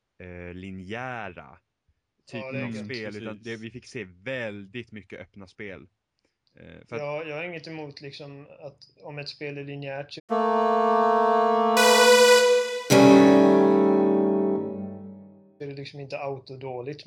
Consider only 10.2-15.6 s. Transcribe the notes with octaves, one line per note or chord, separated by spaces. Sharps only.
A3 A#3
B4
G2 D#3 G3 A3 C#4